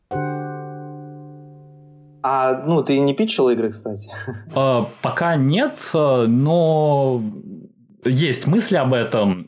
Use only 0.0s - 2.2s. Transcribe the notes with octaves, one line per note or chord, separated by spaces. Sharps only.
D3 F#4 G4 C5 F#5